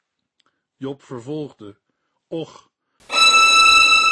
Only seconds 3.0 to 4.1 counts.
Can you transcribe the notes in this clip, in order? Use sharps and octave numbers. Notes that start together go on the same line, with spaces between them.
E6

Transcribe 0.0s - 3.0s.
Job vervolgde: Och,